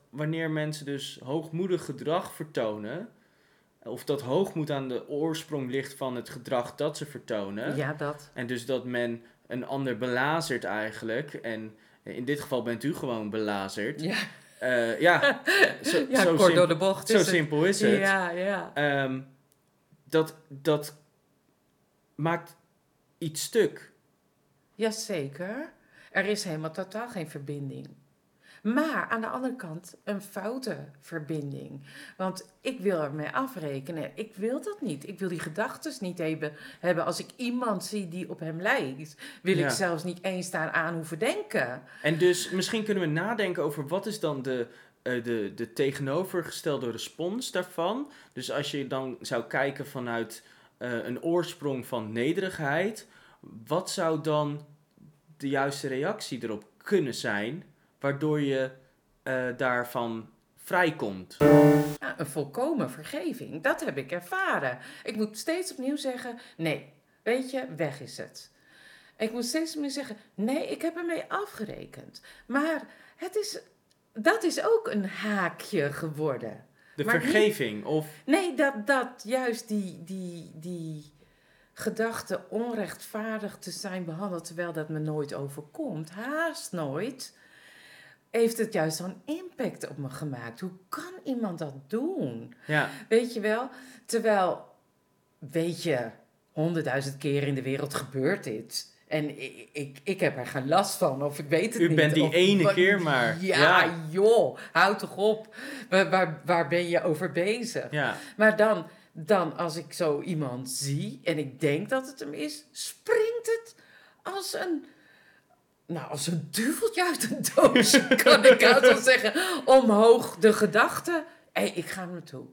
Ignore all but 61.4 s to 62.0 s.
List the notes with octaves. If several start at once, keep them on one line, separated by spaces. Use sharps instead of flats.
D3 D#3 D4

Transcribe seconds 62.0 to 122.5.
Ja, een volkomen vergeving. Dat heb ik ervaren. Ik moet steeds opnieuw zeggen: nee, weet je, weg is het. Ik moet steeds opnieuw zeggen: nee, ik heb ermee afgerekend. Maar het is, dat is ook een haakje geworden. De Maar niet- vergeving of Nee, dat, dat juist die, die, die gedachte onrechtvaardig te zijn behandeld terwijl dat me nooit overkomt, haast nooit, heeft het juist zo'n impact op me gemaakt. Hoe kan iemand dat doen? ja, Weet je wel? Terwijl, weet je, honderdduizend keer in de wereld gebeurt dit. En ik, ik, ik heb er geen last van, of ik weet het U niet. bent die of- ene keer maar. Ja, Ja. joh, houd toch op. Waar, waar, waar ben je over bezig? ja. Maar dan, dan, als ik zo iemand zie en ik denk dat het hem is, springt het als een. Nou, als een duveltje uit een doosje, kan ik uit wel zeggen. Omhoog de gedachte. Hé, ik ga naartoe.